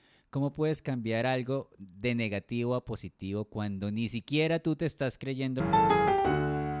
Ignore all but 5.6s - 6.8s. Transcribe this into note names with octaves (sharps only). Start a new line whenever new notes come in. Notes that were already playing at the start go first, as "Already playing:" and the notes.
Already playing: G#1 F#2 C#3 E3
A4 A5
G#4 G#5
G4 G5
G5
D2 D3 F#4 F#5